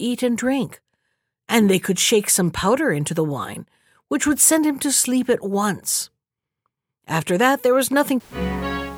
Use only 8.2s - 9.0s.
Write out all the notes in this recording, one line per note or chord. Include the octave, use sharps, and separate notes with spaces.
C#2 C#3 F#3 B3 B4
C#4 C#5